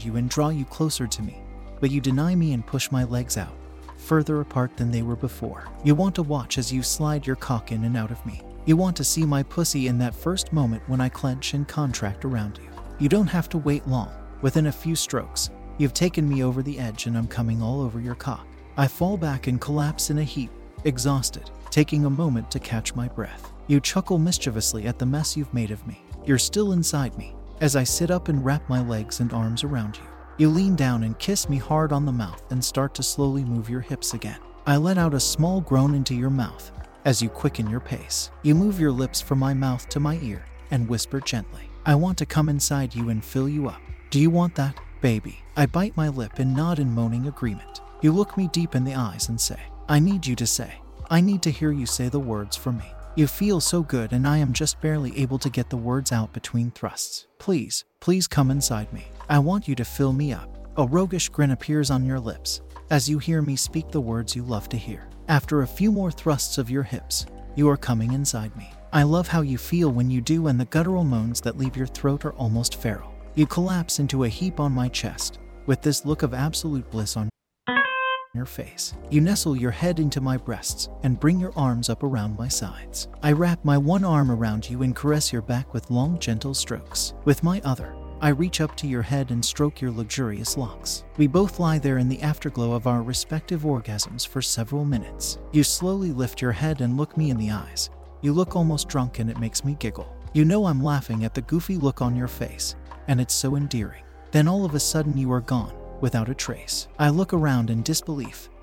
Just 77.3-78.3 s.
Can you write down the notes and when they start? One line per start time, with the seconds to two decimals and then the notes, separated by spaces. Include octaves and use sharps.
77.68 B3
77.76 C#5
77.85 C5